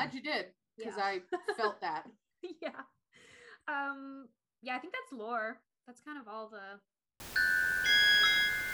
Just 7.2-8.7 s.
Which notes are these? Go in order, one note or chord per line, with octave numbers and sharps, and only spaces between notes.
F#6 G6 A6
G#6 C7
E6 C7